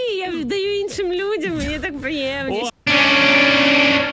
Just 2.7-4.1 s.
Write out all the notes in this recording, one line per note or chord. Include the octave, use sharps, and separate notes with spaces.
C#4 D4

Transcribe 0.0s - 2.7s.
я віддаю іншим людям, мені так приємніше.